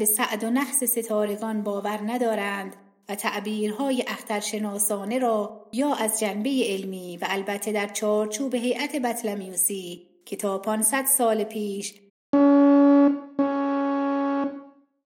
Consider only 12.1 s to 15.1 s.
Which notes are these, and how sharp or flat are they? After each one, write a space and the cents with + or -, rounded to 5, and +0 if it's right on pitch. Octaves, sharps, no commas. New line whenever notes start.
C#4 +35
C#4 +10